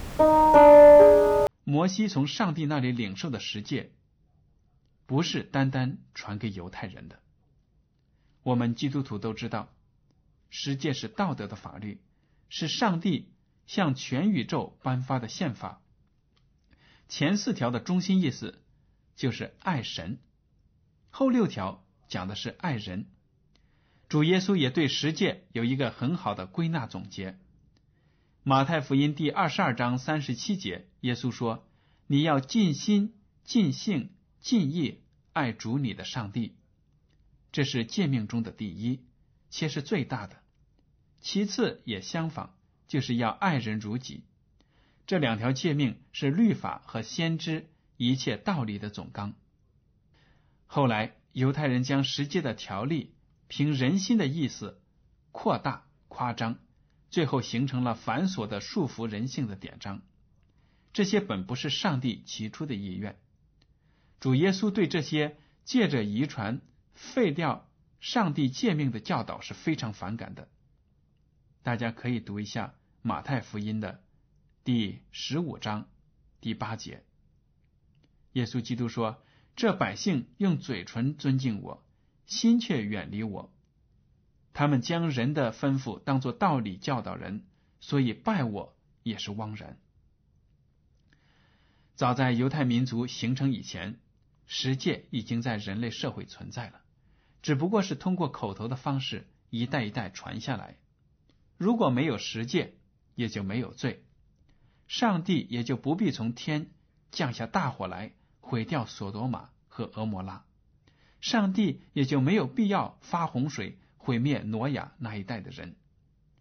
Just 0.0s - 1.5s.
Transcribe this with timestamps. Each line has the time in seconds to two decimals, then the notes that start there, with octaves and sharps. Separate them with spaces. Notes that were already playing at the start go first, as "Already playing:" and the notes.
0.19 D#4
0.54 D4
0.99 G#4